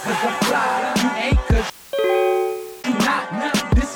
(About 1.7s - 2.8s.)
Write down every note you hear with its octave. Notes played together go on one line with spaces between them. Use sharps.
C#5
A4
F#4
G5
A4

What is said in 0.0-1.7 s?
cause I'm fly. You ain't cause